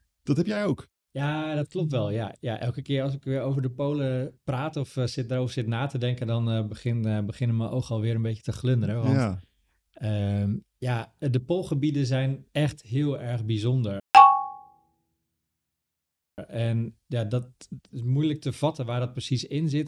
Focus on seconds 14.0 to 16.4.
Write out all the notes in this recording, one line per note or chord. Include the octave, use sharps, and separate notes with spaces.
G5 G#5 C#6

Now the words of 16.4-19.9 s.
En ja, dat is moeilijk te vatten waar dat precies in zit.